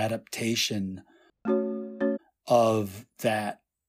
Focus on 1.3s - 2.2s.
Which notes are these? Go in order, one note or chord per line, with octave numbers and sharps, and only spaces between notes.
A3 C#4 F#4 C#5
A3 C#4 F#4 C#5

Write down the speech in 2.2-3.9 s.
of that